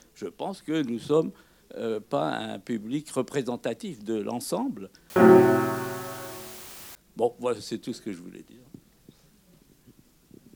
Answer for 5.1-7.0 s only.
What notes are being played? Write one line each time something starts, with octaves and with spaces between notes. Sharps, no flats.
A2 C3 F#3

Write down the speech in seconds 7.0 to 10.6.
Bon, voilà, c'est tout ce que je voulais dire.